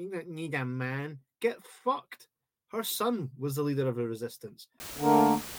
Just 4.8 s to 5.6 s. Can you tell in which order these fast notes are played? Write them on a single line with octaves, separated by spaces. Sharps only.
D3 A#3 A3